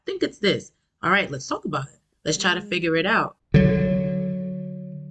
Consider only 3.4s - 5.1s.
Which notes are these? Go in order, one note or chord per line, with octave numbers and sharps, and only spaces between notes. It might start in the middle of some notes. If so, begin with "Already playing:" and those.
D3 F#3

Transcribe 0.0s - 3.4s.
think it's this." All right, let's talk about it. Let's try to figure it out,